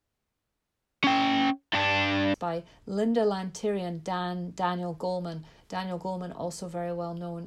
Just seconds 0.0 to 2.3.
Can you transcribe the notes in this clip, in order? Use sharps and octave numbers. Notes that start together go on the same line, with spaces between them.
C#4 G5
G2 D4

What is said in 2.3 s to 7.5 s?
by Linda Lantieri and Dan, Daniel Goleman. Daniel Goleman, also very well known